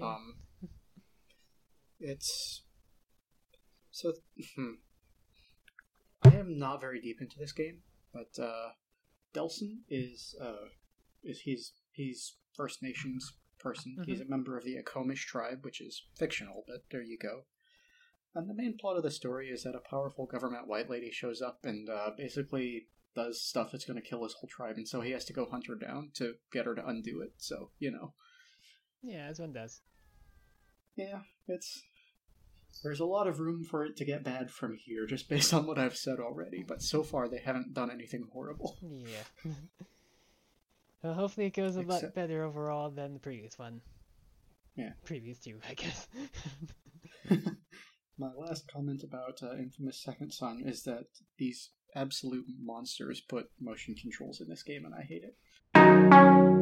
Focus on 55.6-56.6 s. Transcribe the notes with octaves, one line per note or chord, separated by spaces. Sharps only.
F#2 D#3 F#3 D#4
C#4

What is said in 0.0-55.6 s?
Um, it's so. Hmm. I am not very deep into this game, but uh, Delsin is uh, is he's he's First Nations person. He's a member of the Akomish tribe, which is fictional, but there you go. And the main plot of the story is that a powerful government white lady shows up and uh, basically does stuff that's going to kill his whole tribe, and so he has to go hunt her down to get her to undo it. So you know, yeah, as one does. yeah, it's there's a lot of room for it to get bad from here, just based on what I've said already. But so far, they haven't done anything horrible. Yeah. well, hopefully it goes a lot Except- better overall than the previous one. Yeah. Previous two, I guess. My last comment about uh, Infamous Second Son is that these absolute monsters put motion controls in this game, and I hate it.